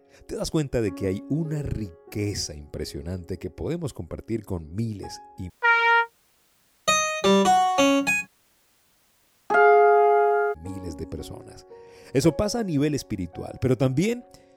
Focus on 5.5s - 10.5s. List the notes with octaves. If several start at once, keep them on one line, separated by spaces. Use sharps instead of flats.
A#4
D#5
G3
F#4
C#4
G#5
G#4 F5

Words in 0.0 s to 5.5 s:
te das cuenta de que hay una riqueza impresionante que podemos compartir con miles y